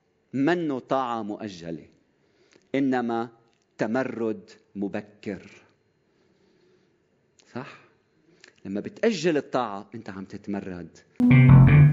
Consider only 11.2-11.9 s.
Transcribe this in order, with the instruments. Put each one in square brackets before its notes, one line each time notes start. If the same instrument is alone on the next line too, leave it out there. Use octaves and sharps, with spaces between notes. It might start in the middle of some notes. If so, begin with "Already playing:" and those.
Already playing: [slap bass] B3
C3
F1
F2 D3